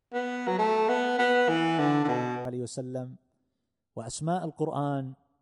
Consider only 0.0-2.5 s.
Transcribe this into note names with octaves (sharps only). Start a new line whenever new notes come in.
B3
F#3
A3
B3
B3
E3
D3
D3
B2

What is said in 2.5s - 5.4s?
عليه وسلم وأسماء القرآن